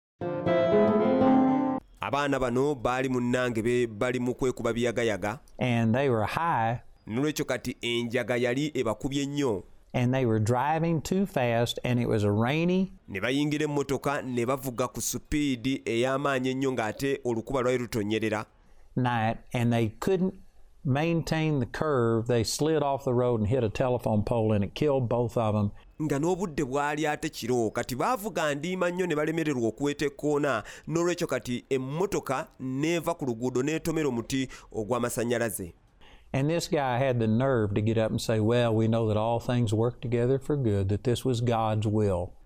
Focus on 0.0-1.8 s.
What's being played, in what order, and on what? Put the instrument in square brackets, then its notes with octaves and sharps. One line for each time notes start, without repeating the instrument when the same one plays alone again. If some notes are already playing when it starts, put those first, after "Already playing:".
[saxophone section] D3 [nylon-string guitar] F3
[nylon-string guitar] F3 [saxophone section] E4
[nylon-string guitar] G#3 [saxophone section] B3
[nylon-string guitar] A3
[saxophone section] F3
[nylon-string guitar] C4
[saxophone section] D3 [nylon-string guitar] C4
[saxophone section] D3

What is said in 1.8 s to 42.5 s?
abaana bano baali munnange bali mu kwekuba biyagayaga. And they were high nolwekyo kati enjaga yali ebakubye nnyo and they were driving too fast and it was a rainy ne bayingira emmotoka ne bavuga ku supiidi ey'amaanyi ennyo ng'ate olukuba lwali lutonyerera night and they couldn't maintain the curve. They slid off the road and hit a telephone pole and it killed both of them. nga n'obudde bwali ate kiro kati baavuga ndiima nnyo ne balemererwa okuweta ekkoona n'olwekyo kati emmotoka n'eva ku luguudo n'etomera omuti ogw'amasannyalaze And this guy had the nerve to get up and say, Well, we know that all things work together for good, that this was God's will.